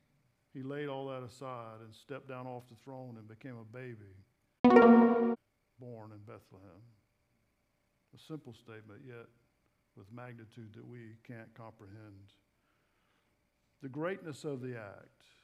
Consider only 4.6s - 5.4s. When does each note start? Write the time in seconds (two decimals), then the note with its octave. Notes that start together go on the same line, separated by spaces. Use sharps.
4.64 B3
4.70 F#4
4.76 A#4
4.82 A#3